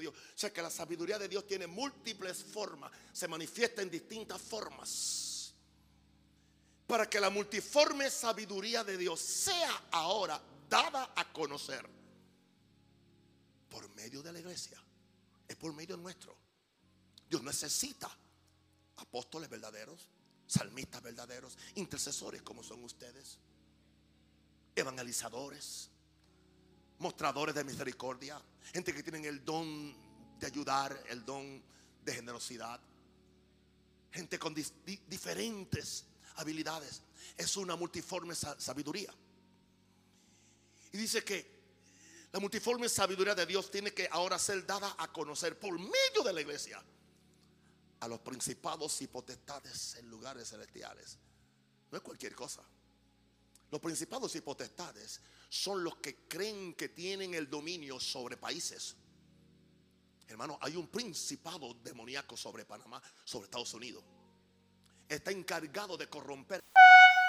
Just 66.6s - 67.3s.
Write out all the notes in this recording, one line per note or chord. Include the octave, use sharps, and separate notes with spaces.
F#5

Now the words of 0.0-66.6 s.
Dios, o sea que la sabiduría de Dios tiene múltiples formas, se manifiesta en distintas formas. Para que la multiforme sabiduría de Dios sea ahora dada a conocer por medio de la iglesia. es por medio nuestro. Dios necesita apóstoles verdaderos, salmistas verdaderos, intercesores como son ustedes, evangelizadores, mostradores de misericordia, gente que tienen el don de ayudar, el don de generosidad, gente con diferentes habilidades. Es una multiforme sabiduría. Y dice que la multiforme sabiduría de Dios tiene que ahora ser dada a conocer por medio de la iglesia a los principados y potestades en lugares celestiales. No es cualquier cosa. Los principados y potestades son los que creen que tienen el dominio sobre países. Hermano, hay un principado demoníaco sobre Panamá, sobre Estados Unidos. Está encargado de corromper